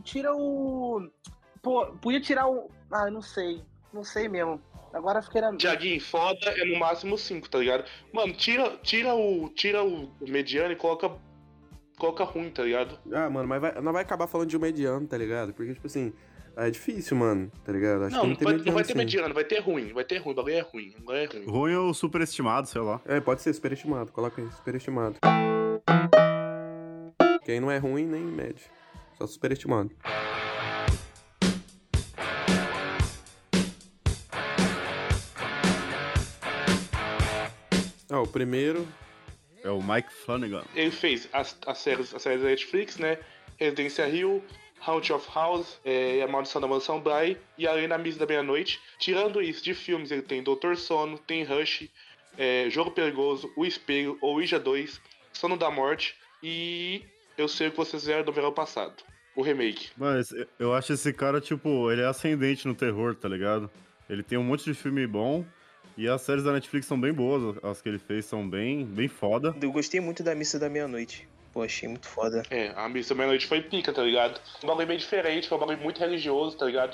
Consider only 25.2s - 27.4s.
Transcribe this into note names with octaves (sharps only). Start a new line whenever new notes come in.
E3 A3 G5
E3 F3
E3 D#5
E4 F4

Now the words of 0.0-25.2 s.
Tira o. Pô, podia tirar o. Ah, não sei. Não sei mesmo. Agora fiquei na. Thiaguinho, foda é no máximo 5, tá ligado? Mano, tira, tira, o, tira o mediano e coloca, coloca ruim, tá ligado? Ah, mano, mas vai, não vai acabar falando de um mediano, tá ligado? Porque, tipo assim, é difícil, mano, tá ligado? Acho Não, que não tem vai, mediano. não vai ter sim. mediano, vai ter ruim, vai ter ruim, o bagulho é ruim, o bagulho é ruim. Ruim ou superestimado, sei lá. É, pode ser superestimado, coloca aí, superestimado.